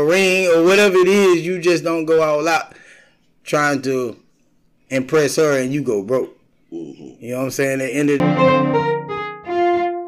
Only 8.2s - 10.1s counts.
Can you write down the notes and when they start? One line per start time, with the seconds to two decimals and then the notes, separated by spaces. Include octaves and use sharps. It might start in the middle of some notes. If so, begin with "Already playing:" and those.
Already playing: D3 F3 C4
8.38 C5
8.73 A#4
9.09 G#4
9.45 F4